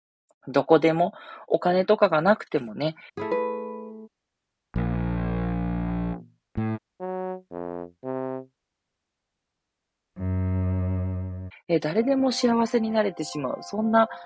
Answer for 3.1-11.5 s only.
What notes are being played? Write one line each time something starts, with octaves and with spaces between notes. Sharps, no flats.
A3 E4 G#4
B4
A#1
A2
F#3
F2
C3
F#2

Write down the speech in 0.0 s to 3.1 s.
どこでも、お金とかがなくてもね、